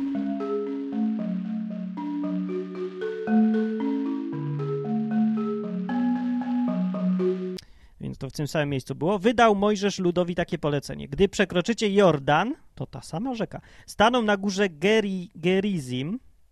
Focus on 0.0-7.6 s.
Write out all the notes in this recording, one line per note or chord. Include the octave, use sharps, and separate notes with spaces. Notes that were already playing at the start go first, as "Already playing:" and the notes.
Already playing: C#4
G#3
G#4
C#4
A3
F#3
A3
F#3
D4
F#3
F#4
F#4
A4
A3
A4
C#4
E4
D3
G#4
A3
A3
G#4
F#3
B3
B3
B3
F#3
F#3
F#4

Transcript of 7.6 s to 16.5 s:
więc to w tym samym miejscu było, wydał Mojżesz ludowi takie polecenie. Gdy przekroczycie Jordan, to ta sama rzeka, staną na górze Geri, Gerizim,